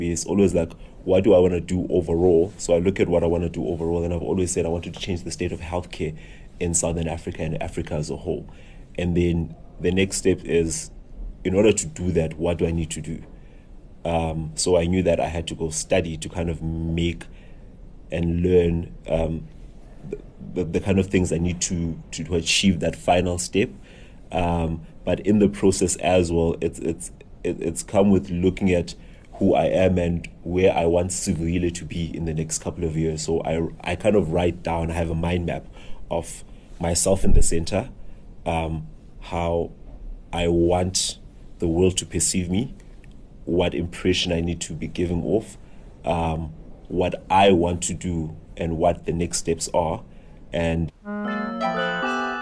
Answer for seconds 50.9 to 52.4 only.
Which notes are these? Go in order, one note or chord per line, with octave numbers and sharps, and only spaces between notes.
G#3
F#3 A#3 E6 A6
F3 E5 G5 B5
A4 C5 D#6 F#6 F#7
B3 G4 G#5 D6 E7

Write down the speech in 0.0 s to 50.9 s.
be. It's always like, what do I want to do overall? So I look at what I want to do overall, and I've always said I wanted to change the state of healthcare in Southern Africa and Africa as a whole. And then the next step is, in order to do that, what do I need to do? Um, so I knew that I had to go study to kind of make and learn um, the, the, the, kind of things I need to, to, to achieve that final step. Um, but in the process as well, it's, it's, it, it's come with looking at who I am and where I want Sivuyile to be in the next couple of years. So I, I kind of write down, I have a mind map of myself in the center, um, how I want the world to perceive me, what impression I need to be giving off, um, what I want to do, and what the next steps are. And